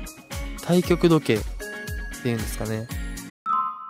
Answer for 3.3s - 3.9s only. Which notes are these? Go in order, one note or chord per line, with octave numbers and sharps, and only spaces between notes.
C6 D#6 E6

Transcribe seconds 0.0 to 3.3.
対極時計っていうんですかね。